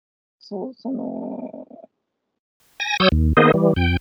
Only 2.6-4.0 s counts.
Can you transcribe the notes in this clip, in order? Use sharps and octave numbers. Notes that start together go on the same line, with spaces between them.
G#5 A#6
F#3 C#5 D#6 E6 G6
D#2
D#3 A#3 B3 G#4 C5 D#5
E3 G3
F2 G5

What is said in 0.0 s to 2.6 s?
そう、その、